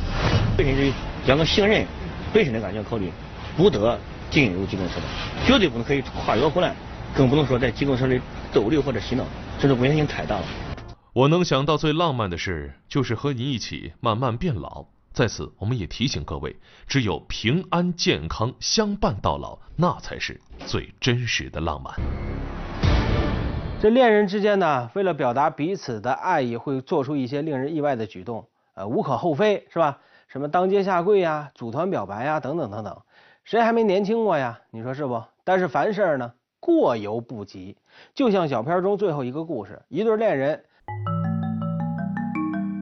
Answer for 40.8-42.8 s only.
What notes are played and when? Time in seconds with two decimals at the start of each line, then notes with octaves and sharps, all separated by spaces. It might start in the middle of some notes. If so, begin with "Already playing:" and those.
40.88 G#2
41.07 E3
41.24 A3
41.43 A3
41.62 E3
41.80 A#3
41.98 G3
42.17 A#3
42.35 D#4
42.54 G3